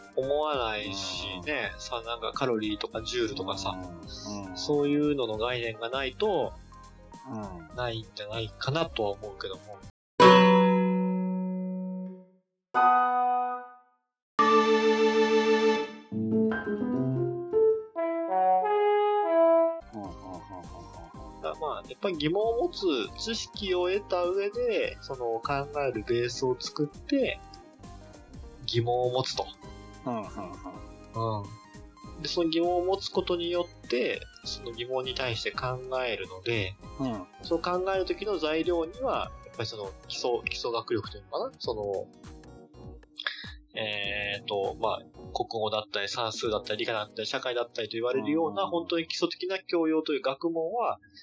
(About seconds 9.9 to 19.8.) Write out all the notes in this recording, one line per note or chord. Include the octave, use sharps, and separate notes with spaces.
F#3 B4
B3 F#5 A5 D#6
A3 D4 A4 D6
A2
A3
G6
G#3
B3
C3
F4
A4
E4
F#3
G#4
E4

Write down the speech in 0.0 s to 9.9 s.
思わないしね、さ、なんかカロリーとかジュールとかさ、うん、そういうのの概念がないと、うん、ないんじゃないかなとは思うけども。